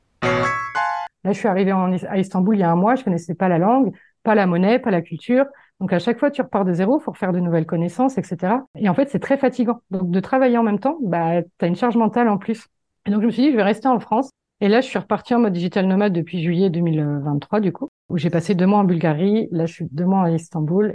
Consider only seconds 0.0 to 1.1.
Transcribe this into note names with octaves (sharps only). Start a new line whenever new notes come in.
A1 B2 F#4 C#5 C7
C#6 E6 G#6 B6 C#7
F5 G#5 A5 C6 F#6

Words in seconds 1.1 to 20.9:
Là, je suis arrivée à Istanbul il y a un mois, je connaissais pas la langue, pas la monnaie, pas la culture. Donc, à chaque fois, tu repars de zéro, faut faire de nouvelles connaissances, etc. Et en fait, c'est très fatigant. Donc, de travailler en même temps, bah, as une charge mentale en plus. Et donc, je me suis dit, je vais rester en France. Et là, je suis repartie en mode digital nomade depuis juillet 2023, du coup, où j'ai passé deux mois en Bulgarie. Là, je suis deux mois à Istanbul.